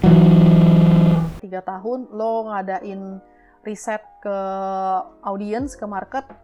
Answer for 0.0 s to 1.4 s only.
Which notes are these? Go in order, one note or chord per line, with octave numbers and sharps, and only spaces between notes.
E3 F#3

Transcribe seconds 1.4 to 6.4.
3 tahun lo ngadain riset ke audience, ke market,